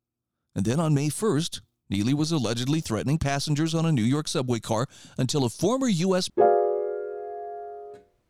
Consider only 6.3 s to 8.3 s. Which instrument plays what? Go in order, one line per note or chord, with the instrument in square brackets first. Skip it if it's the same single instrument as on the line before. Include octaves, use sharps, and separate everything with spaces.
[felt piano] F#4 G#4 B4 D5 F5